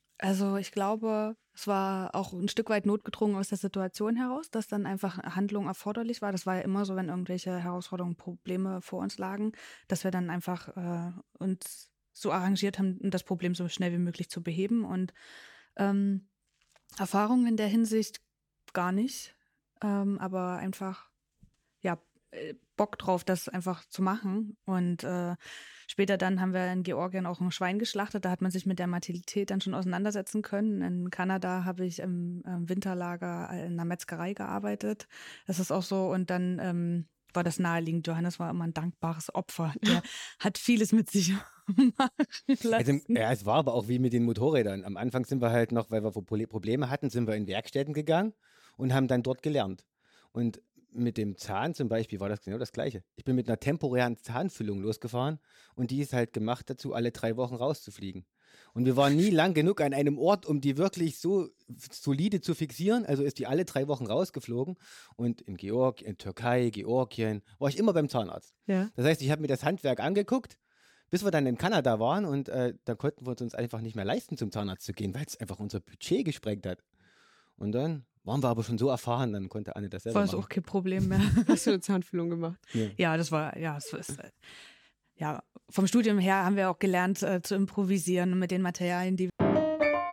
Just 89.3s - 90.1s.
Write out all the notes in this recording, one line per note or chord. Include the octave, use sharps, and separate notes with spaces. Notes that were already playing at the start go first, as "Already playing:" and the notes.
A#1 G#2 C3 F3 G3
D#4
D4 D5 A6 C#7 D7
F5 C6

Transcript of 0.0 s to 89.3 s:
also ich glaube, es war auch ein Stück weit notgedrungen aus der Situation heraus, dass dann einfach Handlung erforderlich war. Das war ja immer so, wenn irgendwelche Herausforderungen, Probleme vor uns lagen, dass wir dann einfach äh, uns so arrangiert haben, um das Problem so schnell wie möglich zu beheben. Und ähm, Erfahrungen in der Hinsicht gar nicht, ähm, aber einfach ja äh, Bock drauf, das einfach zu machen. Und äh, später dann haben wir in Georgien auch ein Schwein geschlachtet. Da hat man sich mit der Mortalität dann schon auseinandersetzen können. In Kanada habe ich im, im Winterlager in einer Metzgerei gearbeitet. Das ist auch so. Und dann ähm, war das naheliegend. Johannes war immer ein dankbares Opfer. Der hat vieles mit sich. Also, ja, es war aber auch wie mit den Motorrädern. Am Anfang sind wir halt noch, weil wir Pro- Probleme hatten, sind wir in Werkstätten gegangen und haben dann dort gelernt. Und mit dem Zahn zum Beispiel war das genau das Gleiche. Ich bin mit einer temporären Zahnfüllung losgefahren und die ist halt gemacht dazu, alle drei Wochen rauszufliegen. Und wir waren nie lang genug an einem Ort, um die wirklich so solide zu fixieren. Also ist die alle drei Wochen rausgeflogen. Und in Georg, in Türkei, Georgien war ich immer beim Zahnarzt. Ja. Das heißt, ich habe mir das Handwerk angeguckt, bis wir dann in Kanada waren und äh, dann konnten wir uns einfach nicht mehr leisten, zum Zahnarzt zu gehen, weil es einfach unser Budget gesprengt hat. Und dann waren wir aber schon so erfahren, dann konnte Anne das selber war es auch kein Problem mehr. Hast du eine Zahnfüllung gemacht? Ja, das war, ja, es ist, äh, ja, vom Studium her haben wir auch gelernt äh, zu improvisieren mit den Materialien, die